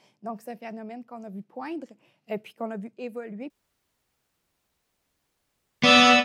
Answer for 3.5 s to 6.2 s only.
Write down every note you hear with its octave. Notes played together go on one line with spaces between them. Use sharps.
B3 D5 E6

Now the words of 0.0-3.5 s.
Donc, c'est un phénomène qu'on a vu poindre, euh, puis qu'on a vu évoluer.